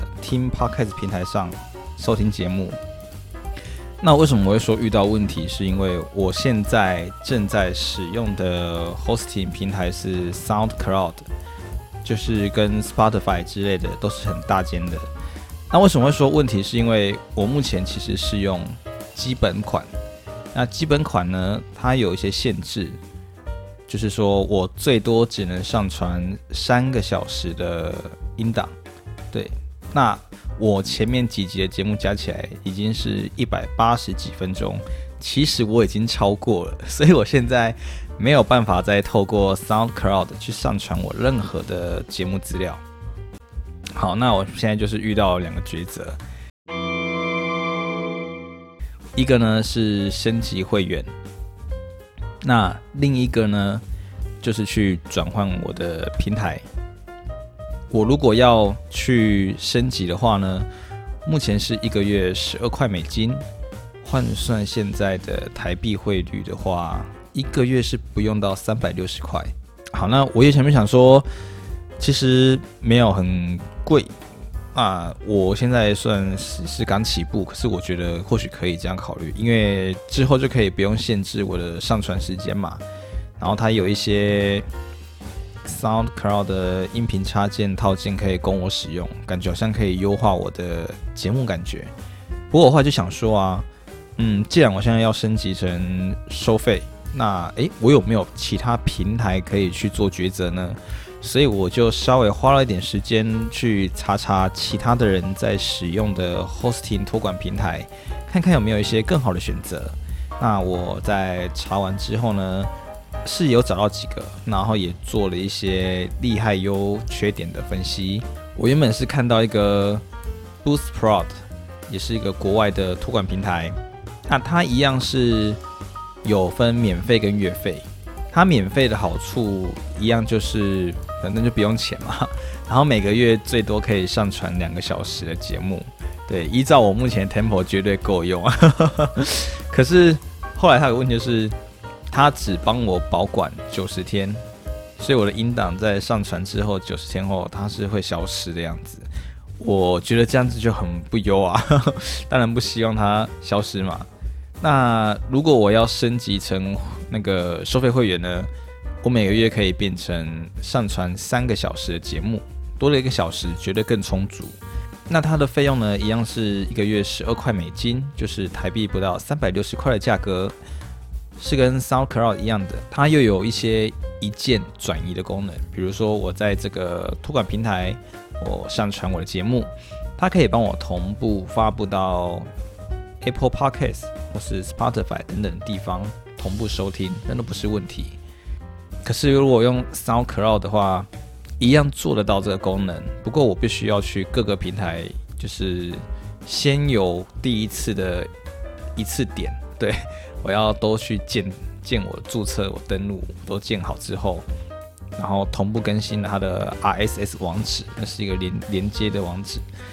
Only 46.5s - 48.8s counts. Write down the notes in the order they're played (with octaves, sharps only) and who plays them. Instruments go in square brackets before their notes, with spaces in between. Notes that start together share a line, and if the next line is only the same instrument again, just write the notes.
[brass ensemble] F2 [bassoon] E3 [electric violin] C6 D6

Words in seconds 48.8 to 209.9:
一个呢是升级会员，那另一个呢就是去转换我的平台。我如果要去升级的话呢？目前是一个月十二块美金，换算现在的台币汇率的话，一个月是不用到三百六十块。好，那我也前面想说，其实没有很贵啊。我现在算是是刚起步，可是我觉得或许可以这样考虑，因为之后就可以不用限制我的上传时间嘛。然后它有一些。SoundCloud 的音频插件套件可以供我使用，感觉好像可以优化我的节目感觉。不过我后来就想说啊，嗯，既然我现在要升级成收费，那诶，我有没有其他平台可以去做抉择呢？所以我就稍微花了一点时间去查查其他的人在使用的 Hosting 托管平台，看看有没有一些更好的选择。那我在查完之后呢？是有找到几个，然后也做了一些利害优缺点的分析。我原本是看到一个 Boost p r o d 也是一个国外的托管平台。那它一样是有分免费跟月费。它免费的好处一样就是反正就不用钱嘛。然后每个月最多可以上传两个小时的节目。对，依照我目前 Tempo 绝对够用啊。可是后来它有问题就是。它只帮我保管九十天，所以我的音档在上传之后九十天后它是会消失的样子。我觉得这样子就很不优啊，当然不希望它消失嘛。那如果我要升级成那个收费会员呢？我每个月可以变成上传三个小时的节目，多了一个小时绝对更充足。那它的费用呢，一样是一个月十二块美金，就是台币不到三百六十块的价格。是跟 SoundCloud 一样的，它又有一些一键转移的功能。比如说，我在这个托管平台，我上传我的节目，它可以帮我同步发布到 Apple Podcasts 或是 Spotify 等等地方 同步收听，那都不是问题。可是如果用 SoundCloud 的话，一样做得到这个功能，不过我必须要去各个平台，就是先有第一次的一次点，对。我要都去建建我注册我登录都建好之后，然后同步更新了它的 RSS 网址，那是一个连连接的网址，